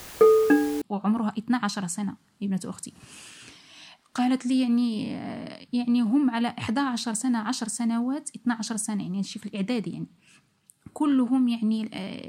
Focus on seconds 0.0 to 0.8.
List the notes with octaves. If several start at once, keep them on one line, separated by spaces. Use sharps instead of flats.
A4
D4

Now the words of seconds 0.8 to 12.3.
وعمرها 12 سنة ابنة أختي. قالت لي يعني يعني هم على 11 سنة 10 سنوات 12 سنة يعني شي في الإعدادي يعني. كلهم يعني